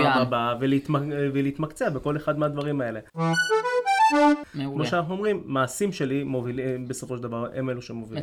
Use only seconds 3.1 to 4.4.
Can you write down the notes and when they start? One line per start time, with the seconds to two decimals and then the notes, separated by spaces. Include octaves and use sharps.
3.17 E3
3.33 F#6
3.51 A4
3.64 B4
3.86 G5
3.99 A5
4.12 D4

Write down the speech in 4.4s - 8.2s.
מעולה. כמו שאנחנו אומרים, מעשים שלי מובילים, בסופו של דבר, הם אלו שמובילים.